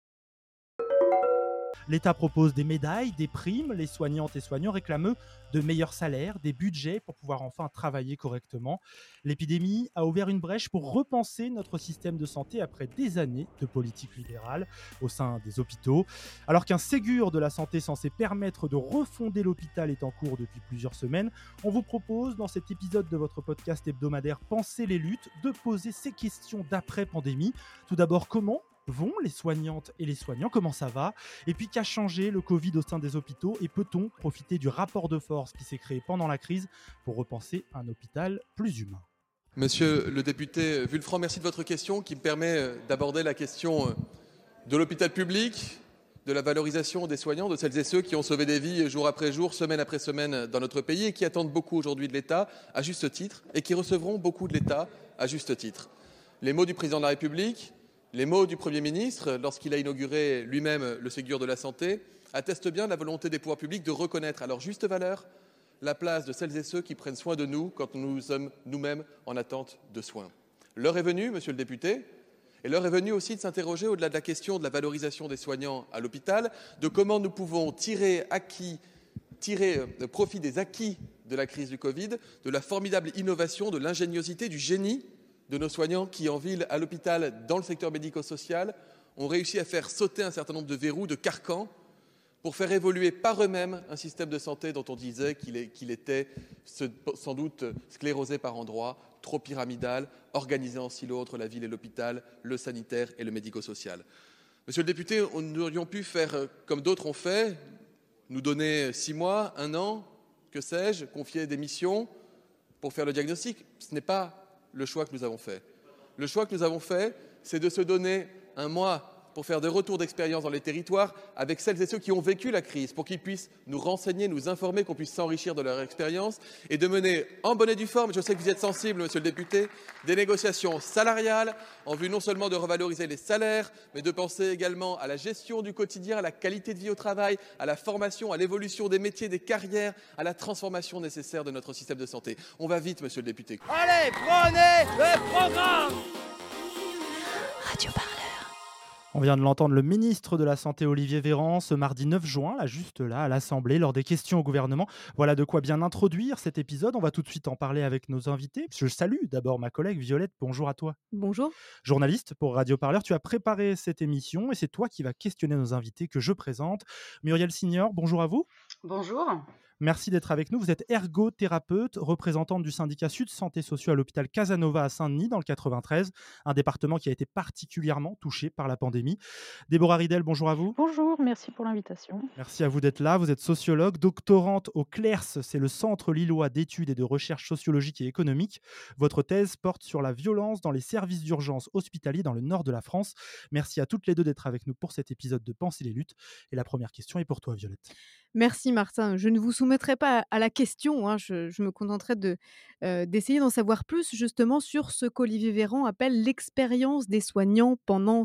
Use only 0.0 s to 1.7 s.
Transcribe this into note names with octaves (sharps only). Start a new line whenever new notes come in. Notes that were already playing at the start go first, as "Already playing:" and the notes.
A#4
C#5
F4
F#5
B4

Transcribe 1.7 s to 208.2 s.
L'État propose des médailles, des primes, les soignantes et soignants réclament de meilleurs salaires, des budgets pour pouvoir enfin travailler correctement. L'épidémie a ouvert une brèche pour repenser notre système de santé après des années de politique libérale au sein des hôpitaux. Alors qu'un Ségur de la santé censé permettre de refonder l'hôpital est en cours depuis plusieurs semaines, on vous propose dans cet épisode de votre podcast hebdomadaire Penser les luttes de poser ces questions d'après-pandémie. Tout d'abord, comment vont les soignantes et les soignants Comment ça va? Et puis qu'a changé le Covid au sein des hôpitaux? Et peut-on profiter du rapport de force qui s'est créé pendant la crise pour repenser un hôpital plus humain? Monsieur le député Vulfranc, merci de votre question qui me permet d'aborder la question de l'hôpital public, de la valorisation des soignants, de celles et ceux qui ont sauvé des vies jour après jour, semaine après semaine dans notre pays et qui attendent beaucoup aujourd'hui de l'État à juste titre et qui recevront beaucoup de l'État à juste titre. Les mots du président de la République, les mots du Premier ministre, lorsqu'il a inauguré lui-même le Ségur de la santé, attestent bien la volonté des pouvoirs publics de reconnaître à leur juste valeur la place de celles et ceux qui prennent soin de nous quand nous sommes nous-mêmes en attente de soins. L'heure est venue, monsieur le député, et l'heure est venue aussi de s'interroger au-delà de la question de la valorisation des soignants à l'hôpital, de comment nous pouvons tirer, acquis, tirer profit des acquis de la crise du Covid, de la formidable innovation, de l'ingéniosité, du génie de nos soignants qui, en ville, à l'hôpital, dans le secteur médico-social, ont réussi à faire sauter un certain nombre de verrous, de carcans, pour faire évoluer par eux-mêmes un système de santé dont on disait qu'il était sans doute sclérosé par endroits, trop pyramidal, organisé en silo entre la ville et l'hôpital, le sanitaire et le médico-social. Monsieur le député, nous aurions pu faire comme d'autres ont fait, nous donner six mois, un an, que sais-je, confier des missions pour faire le diagnostic. Ce n'est pas le choix que nous avons fait. Le choix que nous avons fait, c'est de se donner un mois pour faire des retours d'expérience dans les territoires avec celles et ceux qui ont vécu la crise, pour qu'ils puissent nous renseigner, nous informer, qu'on puisse s'enrichir de leur expérience et de mener en bonne et due forme, je sais que vous êtes sensible, monsieur le député, des négociations salariales en vue non seulement de revaloriser les salaires, mais de penser également à la gestion du quotidien, à la qualité de vie au travail, à la formation, à l'évolution des métiers, des carrières, à la transformation nécessaire de notre système de santé. On va vite, monsieur le député. Allez, prenez le programme On vient de l'entendre, le ministre de la Santé Olivier Véran, ce mardi 9 juin, là, juste là, à l'Assemblée, lors des questions au gouvernement. Voilà de quoi bien introduire cet épisode. On va tout de suite en parler avec nos invités. Je salue d'abord ma collègue Violette. Bonjour à toi. Bonjour. Journaliste pour Radio Parleur, tu as préparé cette émission et c'est toi qui vas questionner nos invités que je présente. Muriel Signor, bonjour à vous. Bonjour. Merci d'être avec nous. Vous êtes ergothérapeute, représentante du syndicat Sud Santé Sociaux à l'hôpital Casanova à Saint-Denis dans le 93, un département qui a été particulièrement touché par la pandémie. Déborah Ridel, bonjour à vous. Bonjour, merci pour l'invitation. Merci à vous d'être là. Vous êtes sociologue, doctorante au CLERS, c'est le Centre Lillois d'études et de recherche sociologique et économique. Votre thèse porte sur la violence dans les services d'urgence hospitaliers dans le nord de la France. Merci à toutes les deux d'être avec nous pour cet épisode de Penser les luttes. Et la première question est pour toi, Violette. Merci Martin. Je ne vous soumettrai pas à la question. Hein. Je, me contenterai de euh, d'essayer d'en savoir plus justement sur ce qu'Olivier Véran appelle l'expérience des soignants pendant